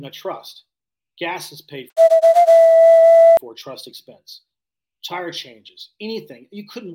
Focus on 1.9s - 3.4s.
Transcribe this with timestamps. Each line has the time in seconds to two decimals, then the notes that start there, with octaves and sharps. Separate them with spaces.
1.98 E5
2.10 E5
2.22 E5
2.35 F5
2.47 E5